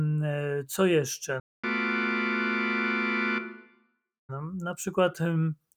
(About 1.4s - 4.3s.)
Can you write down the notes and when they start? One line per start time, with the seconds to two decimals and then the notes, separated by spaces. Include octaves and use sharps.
1.64 A3 B3 F4 F#4 D6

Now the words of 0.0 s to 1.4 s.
Co jeszcze?